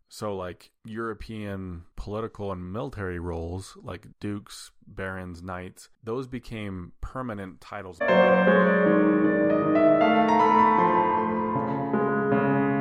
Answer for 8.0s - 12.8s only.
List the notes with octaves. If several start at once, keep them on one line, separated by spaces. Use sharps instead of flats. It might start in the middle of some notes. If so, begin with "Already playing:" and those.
Already playing: A#3 C#4 C#5 D5 E5
F#3 C5
C5
G#3 C#5
D5
D#3 C#5
D#3 D5
D#5
D#3
E5
A3 F5
A#5
A3 B5
B5
F3 C6
B5
A3 C6
B5
C#3
G#3
C#3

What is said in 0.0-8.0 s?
So, like European political and military roles, like dukes, barons, knights, those became permanent titles